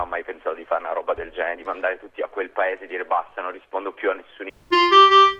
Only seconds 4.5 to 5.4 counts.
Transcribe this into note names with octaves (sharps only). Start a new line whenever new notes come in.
F4
G4
G4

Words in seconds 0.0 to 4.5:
ha mai pensato di fare una roba del genere, di mandare tutti a quel paese e dire basta, non rispondo più a nessuna